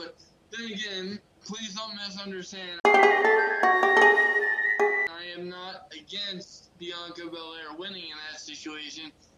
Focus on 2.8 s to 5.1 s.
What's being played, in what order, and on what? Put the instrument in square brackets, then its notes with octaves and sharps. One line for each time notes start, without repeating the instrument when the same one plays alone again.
[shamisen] G#4 [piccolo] C7
[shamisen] G4
[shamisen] G#4 [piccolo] B6
[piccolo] A#6
[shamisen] A4 [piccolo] A6
[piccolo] G6
G#6
[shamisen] F#4 [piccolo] A#6
[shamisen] G4
A4
G#4
[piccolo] A6
A#6
B6
[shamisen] G#4 [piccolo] B6